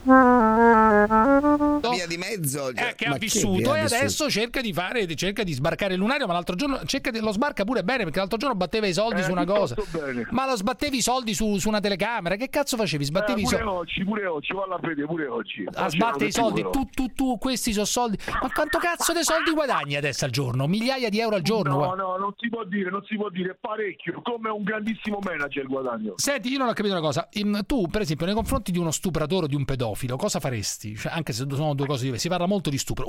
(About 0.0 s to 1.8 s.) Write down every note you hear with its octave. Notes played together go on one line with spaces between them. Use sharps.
C4
B3
A3
A#3
A3
G#3
A3
C#4
D4
D4